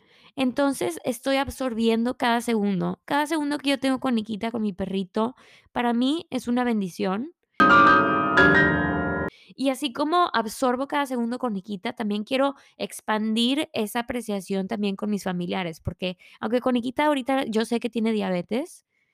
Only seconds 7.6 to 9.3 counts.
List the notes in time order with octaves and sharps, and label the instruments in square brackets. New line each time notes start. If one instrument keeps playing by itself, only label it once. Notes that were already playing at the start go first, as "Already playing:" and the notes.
Already playing: [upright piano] G2 D#3 G#3 C4 D#6 G6
D6 F6
D#6 G6
F1 D#2 D3 G3 F6 G#6
G6 A#6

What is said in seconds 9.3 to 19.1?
Y así como absorbo cada segundo con Nikita, también quiero expandir esa apreciación también con mis familiares, porque aunque con Nikita ahorita yo sé que tiene diabetes,